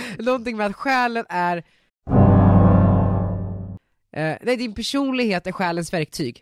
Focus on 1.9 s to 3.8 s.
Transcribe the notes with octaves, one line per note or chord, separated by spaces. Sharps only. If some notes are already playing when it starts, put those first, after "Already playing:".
F1 B1 G2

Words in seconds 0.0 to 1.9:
någonting med att själen är,